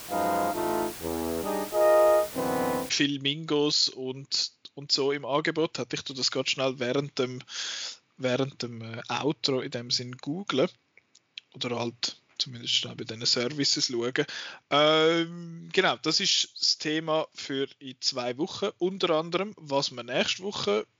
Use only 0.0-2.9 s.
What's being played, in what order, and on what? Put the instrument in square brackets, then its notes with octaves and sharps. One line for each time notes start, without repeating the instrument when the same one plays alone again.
[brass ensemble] F#2 F3 G#3 D#4 B4 F5
A1 A3 D#4 F4
E2
G3 D4 D#4 G#4 D#5
F4 G#4 A#4 D#5
F#2 B2 D3 E3 B3 C4